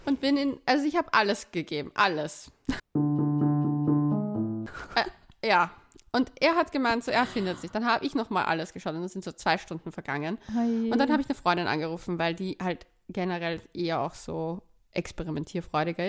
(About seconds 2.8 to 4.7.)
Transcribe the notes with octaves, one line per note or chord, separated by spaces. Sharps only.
D3
D3
D3
D3
D3
G#3
A2